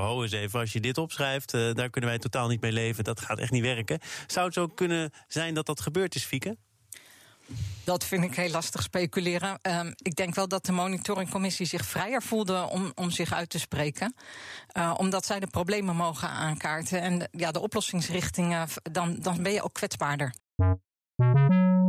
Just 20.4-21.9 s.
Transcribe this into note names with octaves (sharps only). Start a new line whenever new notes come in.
F#2
B2
C#3
F#3